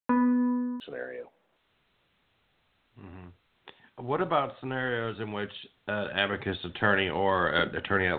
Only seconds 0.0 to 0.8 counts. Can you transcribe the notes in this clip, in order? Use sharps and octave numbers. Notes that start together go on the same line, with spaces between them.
B3